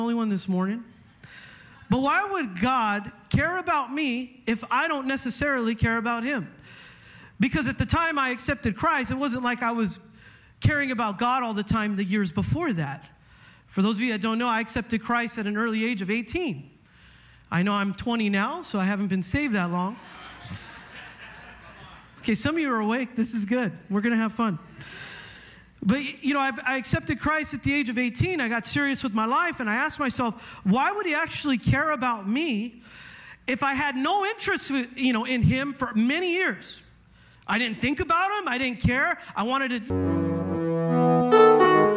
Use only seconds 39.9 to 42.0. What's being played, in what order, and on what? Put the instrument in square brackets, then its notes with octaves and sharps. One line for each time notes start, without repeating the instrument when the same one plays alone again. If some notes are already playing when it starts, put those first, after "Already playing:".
Already playing: [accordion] F#2
E3
E3
B3
[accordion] D#3 [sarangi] A4
[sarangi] F#4
[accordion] G#3